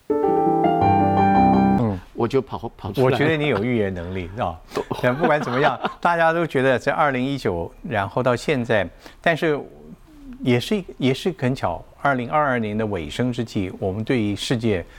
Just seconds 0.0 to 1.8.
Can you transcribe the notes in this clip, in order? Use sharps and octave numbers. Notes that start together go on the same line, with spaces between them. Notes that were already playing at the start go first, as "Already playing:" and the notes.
D4 A4
G4
E3
G4
E3
E3 F5
G2 G5
D4
G3 G5
C2 G5
G3 G5